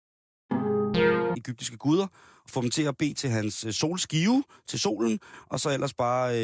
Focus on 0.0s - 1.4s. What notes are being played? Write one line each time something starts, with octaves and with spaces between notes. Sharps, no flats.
G#2 C3 G#4
F3 A#4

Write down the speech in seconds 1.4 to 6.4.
egyptiske guder, få dem til at bede til hans øh, solskive, til solen, og så ellers bare